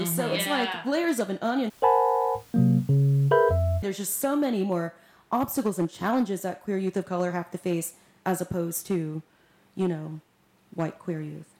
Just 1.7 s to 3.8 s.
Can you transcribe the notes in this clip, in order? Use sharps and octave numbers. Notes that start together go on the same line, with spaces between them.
A#4 C5 F#5 G#5 A5 B5
C3 F#3 A#3
C#3
G#4 A#4 B4 E5 B5 G6
F2 E5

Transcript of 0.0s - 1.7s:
Mm-hmm. So it's Yeah. like layers of an onion.